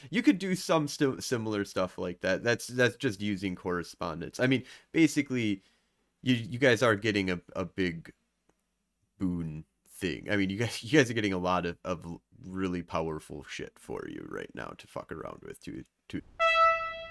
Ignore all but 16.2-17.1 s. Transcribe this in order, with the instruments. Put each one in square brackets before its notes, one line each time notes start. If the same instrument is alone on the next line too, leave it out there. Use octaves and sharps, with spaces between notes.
[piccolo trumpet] E5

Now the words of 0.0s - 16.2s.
you could do some sti- similar stuff like that. That's that's just using correspondence. I mean, basically, you you guys are getting a, a big boon thing. I mean, you guys you guys are getting a lot of, of really powerful shit for you right now to fuck around with to to